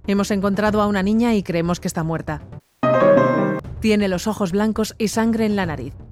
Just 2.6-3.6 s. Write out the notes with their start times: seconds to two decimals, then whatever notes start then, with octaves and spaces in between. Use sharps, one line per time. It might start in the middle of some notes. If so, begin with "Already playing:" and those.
2.83 C3 D#5
2.94 C5
3.00 D#3 G3 C#5
3.16 C3 C5
3.33 D#3 G3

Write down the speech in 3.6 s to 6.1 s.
Tiene los ojos blancos y sangre en la nariz.